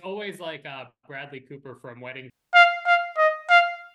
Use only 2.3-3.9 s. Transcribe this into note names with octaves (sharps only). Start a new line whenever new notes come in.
F5
F5
D#5
F5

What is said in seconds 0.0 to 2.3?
always like uh, Bradley Cooper from Wedding